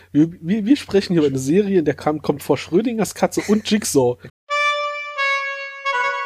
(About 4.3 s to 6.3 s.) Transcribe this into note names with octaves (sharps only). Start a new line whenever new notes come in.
D5
C#5
C#5
B4
C#5